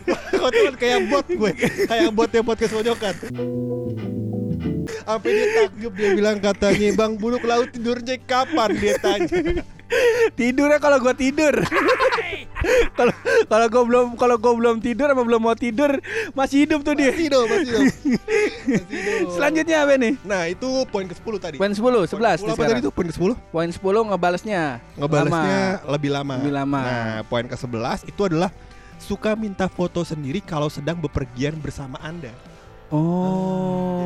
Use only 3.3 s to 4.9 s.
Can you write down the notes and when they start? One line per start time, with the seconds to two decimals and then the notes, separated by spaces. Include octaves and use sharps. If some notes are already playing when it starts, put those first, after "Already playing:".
Already playing: B2
3.38 B3 F4 B4
3.53 B2
3.70 B3 F4 B4
3.85 A2
4.02 G3 B3
4.16 A2
4.33 G3 B3
4.49 E2
4.64 D3 F3 A3 E4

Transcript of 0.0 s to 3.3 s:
Kebetulan kayak bot gue, kayak bot yang podcast pojokan.